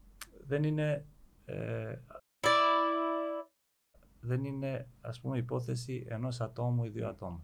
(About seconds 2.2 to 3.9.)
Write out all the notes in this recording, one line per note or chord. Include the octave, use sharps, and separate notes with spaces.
E4 D5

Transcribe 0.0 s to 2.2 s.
δεν είναι, ε,